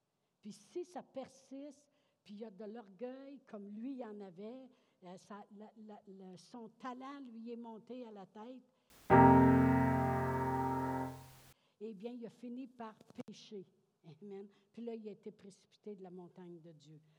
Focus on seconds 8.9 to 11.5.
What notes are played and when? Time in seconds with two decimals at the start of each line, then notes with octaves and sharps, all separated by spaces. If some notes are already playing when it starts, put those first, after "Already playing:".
9.10 F2 C3 A#3